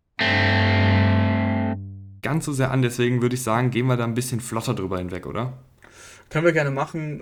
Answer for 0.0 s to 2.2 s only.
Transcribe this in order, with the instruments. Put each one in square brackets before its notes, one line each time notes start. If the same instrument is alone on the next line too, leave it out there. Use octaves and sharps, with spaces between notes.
[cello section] G2 [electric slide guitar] A3 C4